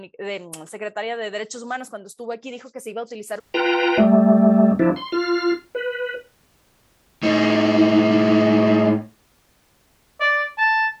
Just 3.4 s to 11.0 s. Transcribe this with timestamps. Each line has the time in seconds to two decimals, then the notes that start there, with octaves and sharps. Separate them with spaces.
3.54 F4 B4 G5 A#5
3.97 G3 A3
4.79 F3 D4 E4
4.96 C6
5.12 F4 F6
5.75 B4
7.23 A2 D#4
10.20 D5
10.58 A5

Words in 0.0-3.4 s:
de, mm, secretaria de Derechos Humanos cuando estuvo aquí dijo que se iba a utilizar